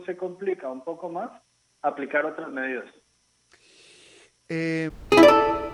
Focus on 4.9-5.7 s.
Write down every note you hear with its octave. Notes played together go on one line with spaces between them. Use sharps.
G#4
E4
D5
A4